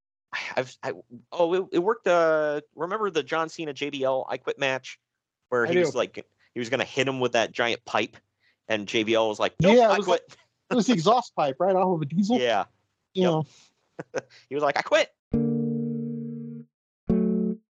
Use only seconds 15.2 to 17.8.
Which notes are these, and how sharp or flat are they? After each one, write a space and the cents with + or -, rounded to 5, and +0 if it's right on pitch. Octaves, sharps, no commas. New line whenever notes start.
D3 +0 A#3 +0
F#3 +0 A3 +0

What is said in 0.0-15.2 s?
I've I, oh it, it worked. Uh, remember the John Cena JBL I Quit match where I he was like he was gonna hit him with that giant pipe and JBL was like, nope, Yeah, it I was quit. it was the exhaust pipe, right, off of a diesel. Yeah. You know, he was like, I quit.